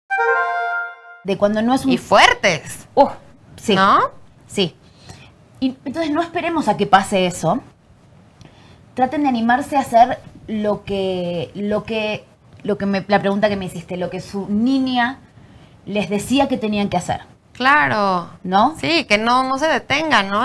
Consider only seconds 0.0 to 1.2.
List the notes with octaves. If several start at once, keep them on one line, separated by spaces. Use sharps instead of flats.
G5
A#4
C5
F5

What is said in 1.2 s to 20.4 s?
de cuando no es un... Y fuertes. Uh, sí, ¿No? sí. Y entonces no esperemos a que pase eso. Traten de animarse a hacer lo que, lo que, lo que me, la pregunta que me hiciste, lo que su niña les decía que tenían que hacer, Claro. ¿no? Sí, que no, no se detengan, ¿no?